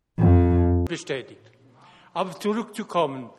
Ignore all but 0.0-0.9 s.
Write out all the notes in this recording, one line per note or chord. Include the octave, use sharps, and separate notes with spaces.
F2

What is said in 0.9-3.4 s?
bestätigt. Aber zurückzukommen,